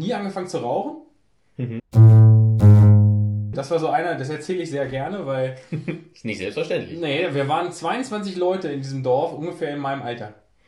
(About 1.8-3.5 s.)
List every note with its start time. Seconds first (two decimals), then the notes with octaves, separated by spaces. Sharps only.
1.94 A2
2.60 G#2